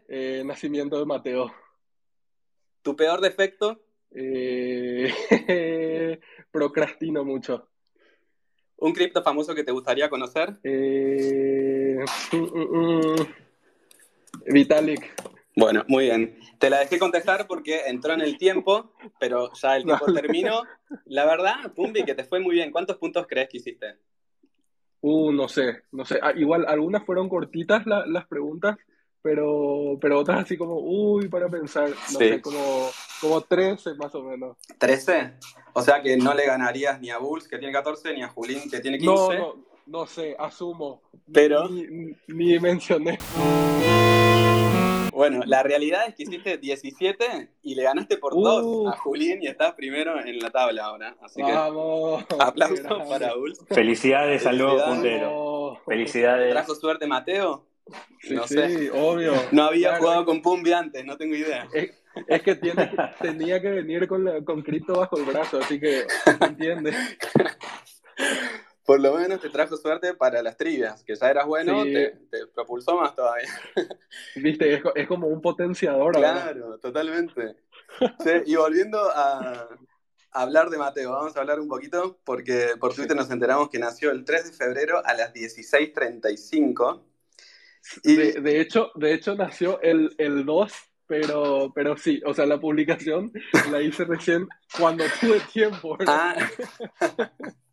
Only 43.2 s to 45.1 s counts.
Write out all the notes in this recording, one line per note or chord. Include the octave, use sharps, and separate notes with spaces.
D3 E3
A2 F4 B4
F#3 A#3